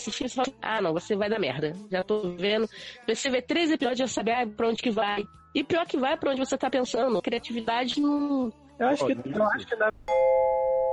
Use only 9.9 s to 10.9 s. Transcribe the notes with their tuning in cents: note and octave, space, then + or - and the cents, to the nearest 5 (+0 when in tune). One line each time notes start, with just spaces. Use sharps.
C5 +0 E5 -10 G#5 +30